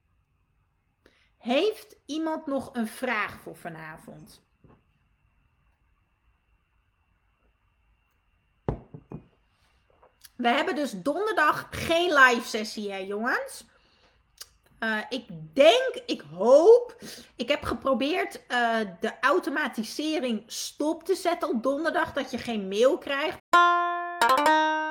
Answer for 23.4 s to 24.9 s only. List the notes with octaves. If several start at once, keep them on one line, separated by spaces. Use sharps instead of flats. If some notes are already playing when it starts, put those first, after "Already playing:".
F4
A#3
C4
D4
D#4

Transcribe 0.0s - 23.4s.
Heeft iemand nog een vraag voor vanavond? We hebben dus donderdag geen live sessie, hè, jongens. Uh, ik denk, ik hoop. Ik heb geprobeerd uh, de automatisering stop te zetten op donderdag. Dat je geen mail krijgt.